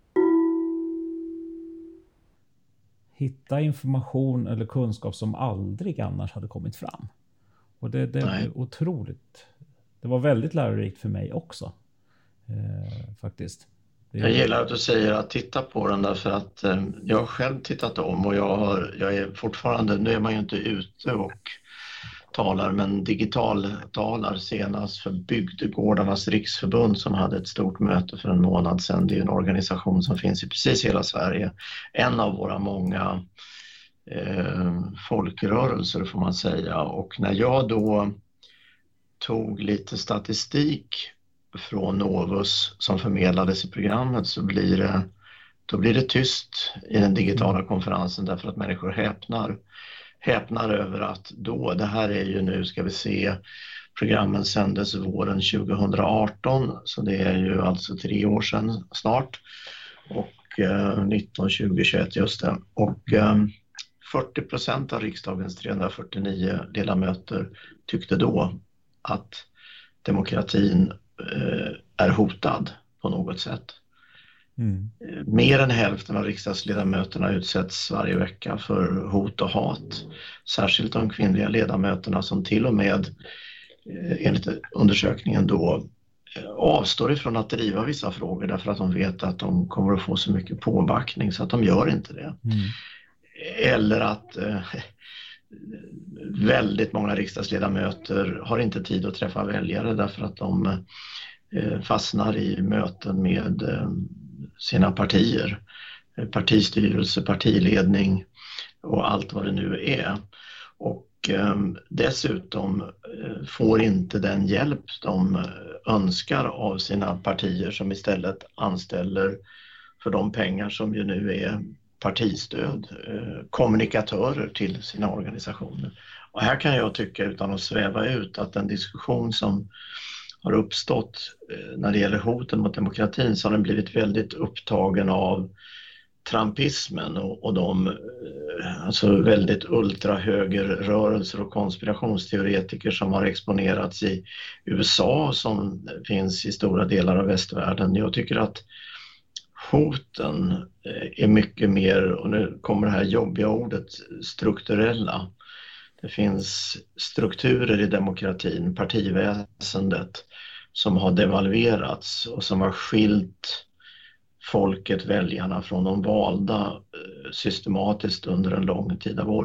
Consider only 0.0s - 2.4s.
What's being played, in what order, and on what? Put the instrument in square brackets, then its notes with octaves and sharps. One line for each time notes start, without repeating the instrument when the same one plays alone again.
[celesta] E4 F#4